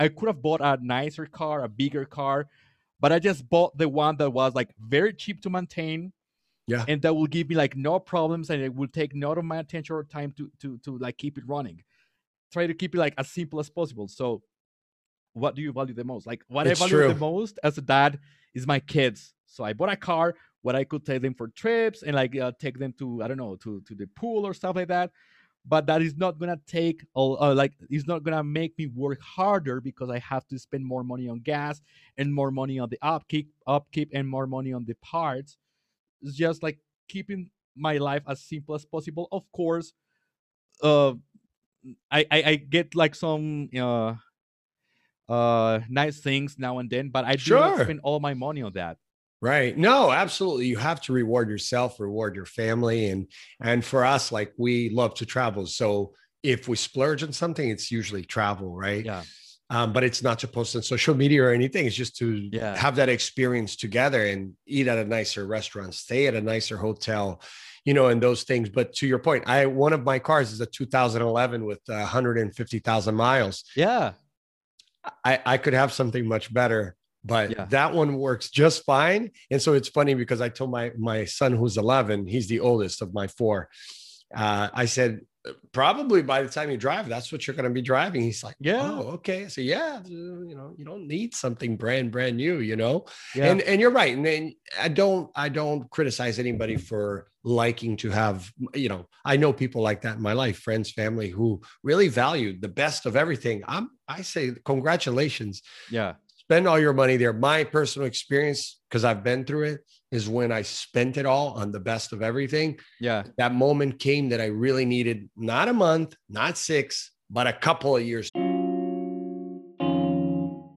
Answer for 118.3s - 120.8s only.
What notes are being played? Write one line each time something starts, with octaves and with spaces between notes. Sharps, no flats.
F#3 C#4 F4
F2 D#3 C#4 F4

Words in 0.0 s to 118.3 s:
I could have bought a nicer car, a bigger car, but I just bought the one that was like very cheap to maintain. Yeah. and that will give me like no problems, and it will take none of my attention or time to to to like keep it running. Try to keep it like as simple as possible. So, what do you value the most? Like what It's I value the most as a dad is my kids. So I bought a car what I could take them for trips and like uh, take them to I don't know to to the pool or stuff like that. But that is not gonna take all uh, like it's not gonna make me work harder because I have to spend more money on gas and more money on the upkeep upkeep and more money on the parts. It's just like keeping my life as simple as possible. Of course, uh, I I, I get like some uh uh nice things now and then, but I do not spend all my money on that. Right. No, absolutely. You have to reward yourself, reward your family. And and for us, like we love to travel. So if we splurge on something, it's usually travel, right? Yeah. Um, but it's not to post on social media or anything. It's just to Yeah. have that experience together and eat at a nicer restaurant, stay at a nicer hotel, you know, and those things. But to your point, I one of my cars is a 2011 with uh, 150,000 miles. Yeah. I, I could have something much better, but Yeah. that one works just fine. And so it's funny because I told my my son who's 11, he's the oldest of my four. Uh, I said, probably by the time you drive, that's what you're going to be driving. He's like, Yeah. oh, okay. So yeah, you know, you don't need something brand brand new, you know. Yeah. And and you're right. And then I don't I don't criticize anybody for liking to have, you know, I know people like that in my life, friends, family who really valued the best of everything. I'm I say congratulations. yeah. Spend all your money there. My personal experience, because I've been through it, is when I spent it all on the best of everything. Yeah. That moment came that I really needed not a month, not six, but a couple of years